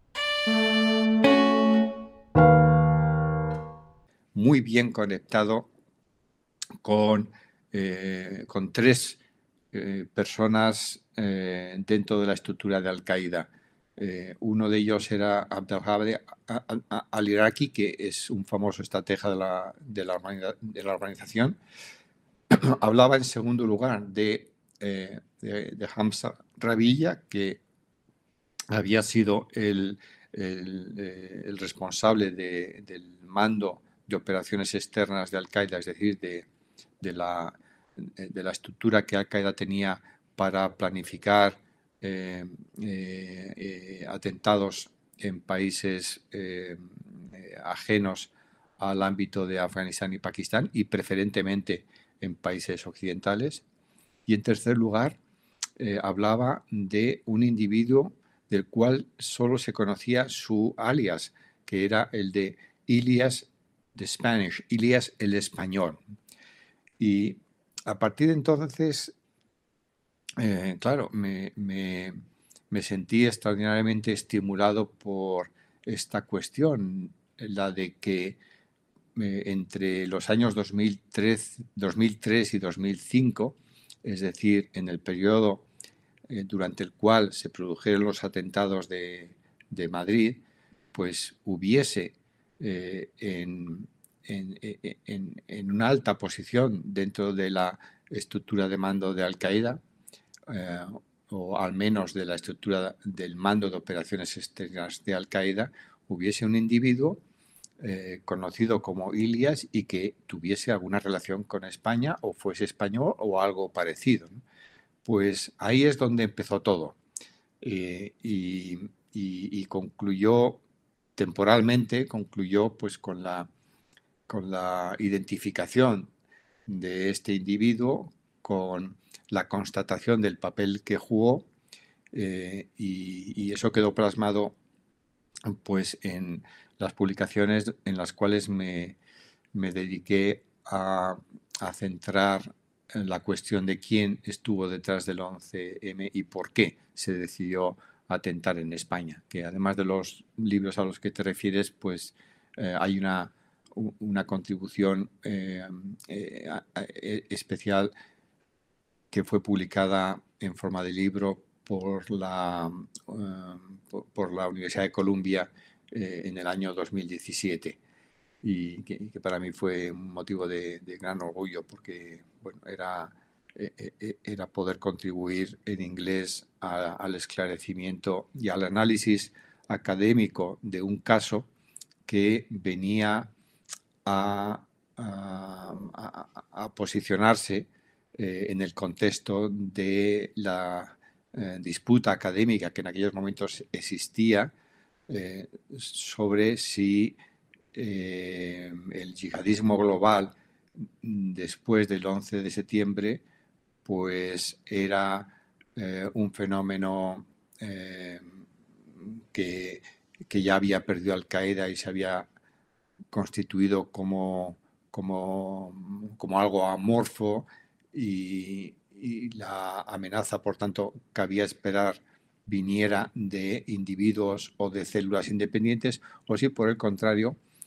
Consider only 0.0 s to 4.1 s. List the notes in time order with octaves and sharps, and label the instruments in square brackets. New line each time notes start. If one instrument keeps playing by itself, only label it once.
[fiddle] D5
[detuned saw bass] A3
[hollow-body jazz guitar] C#4 [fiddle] F#4
[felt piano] D#2 B4 F5